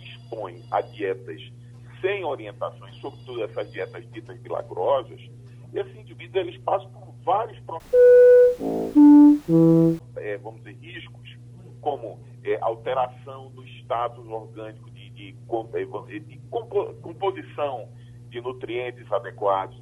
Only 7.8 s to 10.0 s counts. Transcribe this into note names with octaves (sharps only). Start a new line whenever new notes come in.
B4
A1
D4
E3